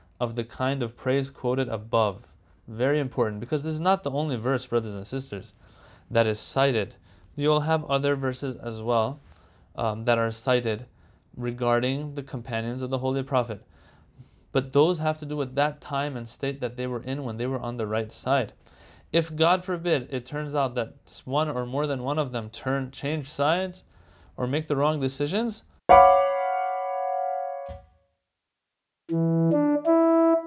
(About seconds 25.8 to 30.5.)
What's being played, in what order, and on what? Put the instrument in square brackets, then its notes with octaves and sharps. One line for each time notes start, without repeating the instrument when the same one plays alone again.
[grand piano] C#5 F5 F#5 B5 D6
[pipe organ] E3
D4
E4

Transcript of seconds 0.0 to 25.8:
of the kind of praise quoted above. Very important because this is not the only verse, brothers and sisters, that is cited. You'll have other verses as well um, that are cited regarding the companions of the Holy Prophet. But those have to do with that time and state that they were in when they were on the right side. If God forbid it turns out that one or more than one of them turn change sides or make the wrong decisions,